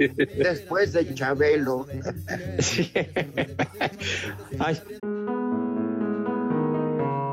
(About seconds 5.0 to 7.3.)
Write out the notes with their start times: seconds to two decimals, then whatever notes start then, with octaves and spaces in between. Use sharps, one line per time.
5.03 G#3
5.27 B3
5.52 A2
5.76 A2
6.01 G#3
6.26 B3
6.50 D#3
6.74 D#4
6.99 C#3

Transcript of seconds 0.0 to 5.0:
después de Chabelo. Ay,